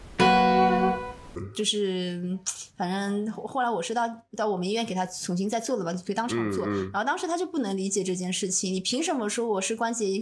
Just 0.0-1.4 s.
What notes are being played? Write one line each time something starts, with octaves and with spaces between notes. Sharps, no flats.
F#3 A#3 F#4 B4